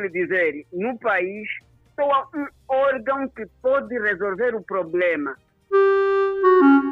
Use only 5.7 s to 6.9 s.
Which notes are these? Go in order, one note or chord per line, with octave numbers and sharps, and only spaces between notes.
G4
F#4
C#4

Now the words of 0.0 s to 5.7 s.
lhe dizer, no país, só há um órgão que pode resolver o problema.